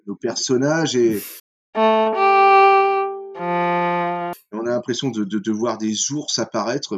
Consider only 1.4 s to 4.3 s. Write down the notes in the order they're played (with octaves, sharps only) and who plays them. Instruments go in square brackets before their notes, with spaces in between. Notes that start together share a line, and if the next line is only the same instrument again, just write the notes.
[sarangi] A3
G4
F3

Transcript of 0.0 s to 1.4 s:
nos personnages et,